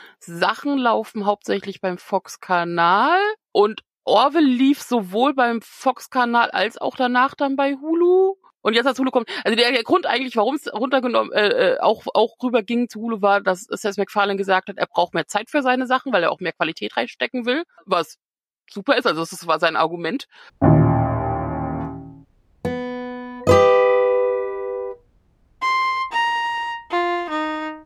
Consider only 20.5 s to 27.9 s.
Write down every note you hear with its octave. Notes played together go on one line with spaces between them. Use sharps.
A1 D#2 A#2
B3
G4 B4 D#5
C6
A#5
F4
D#4